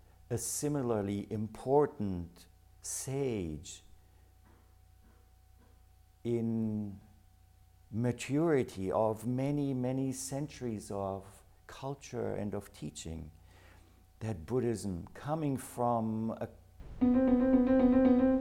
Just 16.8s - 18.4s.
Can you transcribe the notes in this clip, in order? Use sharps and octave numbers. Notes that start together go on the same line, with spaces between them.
B3
C4
B3
C4
B3
C4
B3
C4
B3
C4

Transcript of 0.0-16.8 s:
a similarly important sage in maturity of many, many centuries of culture and of teaching. That Buddhism, coming from a